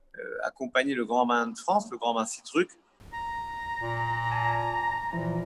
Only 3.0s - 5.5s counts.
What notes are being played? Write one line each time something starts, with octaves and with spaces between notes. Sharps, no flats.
A#5
A#2
G#5 A5
A#2 E3 F3 E4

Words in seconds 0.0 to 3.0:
accompagner le grand bain de France, le grand bain Citruc,